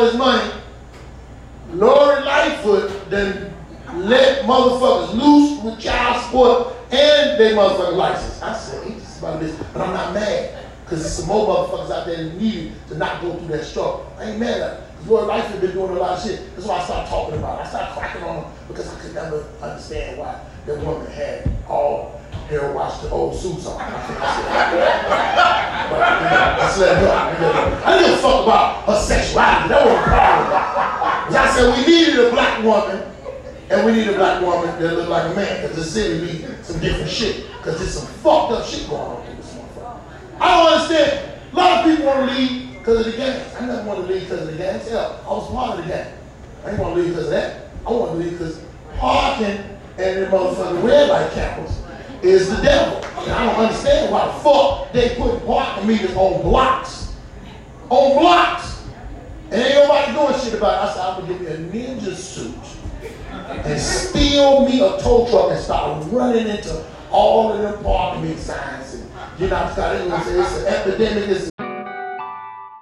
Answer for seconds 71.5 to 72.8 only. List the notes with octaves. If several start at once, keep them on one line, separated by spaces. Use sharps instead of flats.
G#3 B3 F#4 D5
G4 F#5
A5 B5 D6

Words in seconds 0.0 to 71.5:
this money, Lori Lightfoot then let motherfuckers loose with child support and their motherfucking license. I said, ain't this about this? But I'm not mad. Because there's some more motherfuckers out there that need to not go through that struggle. I ain't mad at. Because Lori Lightfoot been doing a lot of shit. That's why I started talking about it. I started cracking on them because I could never understand why that woman had all hair washed the old suits on. I think I said, I said, I didn't fuck about her sexuality. That wasn't a problem. I said we needed a black woman, and we need a black woman that look like a man, because the city some different shit, because there's some fucked up shit going on in this motherfucker. I don't understand. A lot of people want to leave because of the gangs. I never want to leave because of the gangs. Hell, I was part of the gang. I didn't want to leave because of that. I want to leave because parking and the motherfucking red light cameras is the devil. And I don't understand why the fuck they put parking meters on blocks. On blocks. And ain't nobody doing shit about it. I said, I'm gonna give me a ninja suit and steal me a tow truck and start running into all of them parking signs. And, you know, I going say it's an epidemic, it's